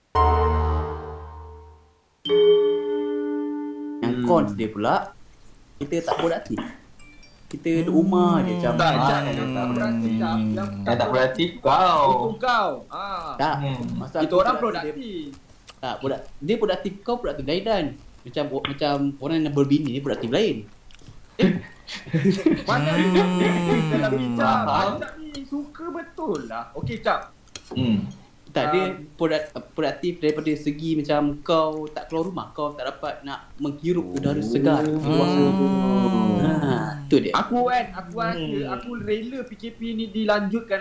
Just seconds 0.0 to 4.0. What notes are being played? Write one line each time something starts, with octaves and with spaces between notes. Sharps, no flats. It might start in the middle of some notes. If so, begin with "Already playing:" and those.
D#2 A4 F#5 A#5 C6
D4 G#4 G7